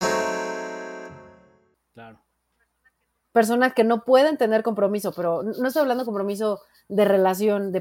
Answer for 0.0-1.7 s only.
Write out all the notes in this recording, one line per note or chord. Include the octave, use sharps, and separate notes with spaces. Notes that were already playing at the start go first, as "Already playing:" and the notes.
F#3 G#3 A3 C4 D#4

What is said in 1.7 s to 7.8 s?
Claro. Personas que no pueden tener compromiso, pero no estoy hablando de compromiso de relación, de